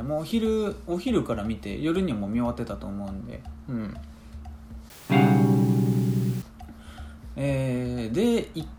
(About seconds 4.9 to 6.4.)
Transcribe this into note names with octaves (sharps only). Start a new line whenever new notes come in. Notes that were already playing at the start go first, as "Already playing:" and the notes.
B1 C#3 G3 F5 F#5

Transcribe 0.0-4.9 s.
もうお昼お昼から見て夜にも見終わってたと思うんで。うん。